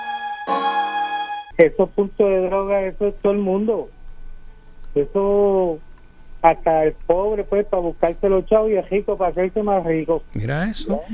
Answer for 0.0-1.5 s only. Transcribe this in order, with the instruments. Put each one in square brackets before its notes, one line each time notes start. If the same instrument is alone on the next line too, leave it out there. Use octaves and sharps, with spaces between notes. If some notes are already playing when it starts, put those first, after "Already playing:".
Already playing: [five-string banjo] A#3 [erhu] G#5
[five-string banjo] D#3 G#3 C#4 F4 [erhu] G#5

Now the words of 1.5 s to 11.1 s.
que esos puntos de droga, eso es todo el mundo. Eso, hasta el pobre, pues, para buscarse los chavos y el rico para hacerse más rico. Mira eso.